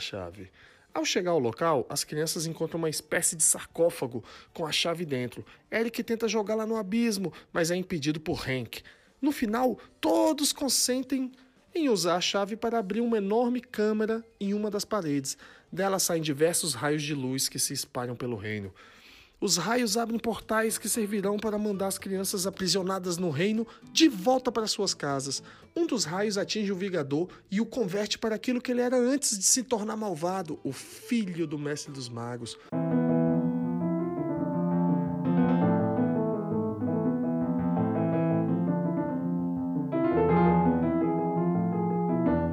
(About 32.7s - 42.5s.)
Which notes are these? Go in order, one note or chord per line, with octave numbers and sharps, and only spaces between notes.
E3 C4
E3 B3
E3
F2
F2
F3
F2 E4
C3 F4
D3 E4
D4
F2
D4
F3
F2
D3
F2
F3 C4
B3
F2
C4
A2 D4
A2
E3 B3
E3 A3
E3 G#3
G#2 A3
G#2
B3
E3
A3
C3 B3
E3
F2
F2
A2 C4
E3
E3
A2
F3 C4
D3 D4
D3 E4
D4
F2
C4
F3
F2
F2
D3
C3 E4
F4
E2
A4
F3 G#4
F4
E2 G#4
F2 B3
F2 E4
E3 G#4
F2 G#4
F3 F4
A2 F4
F3 G#4
F3 G#4
B2 E4
E2 D4